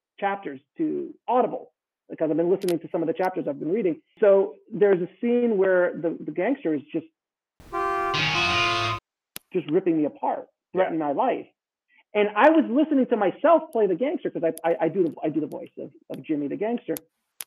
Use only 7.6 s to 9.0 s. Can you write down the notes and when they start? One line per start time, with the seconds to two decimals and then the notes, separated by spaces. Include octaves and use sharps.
7.73 F4 G4
8.15 D#3 C#4
8.35 F#2 F4 F#4 D#6
8.50 A2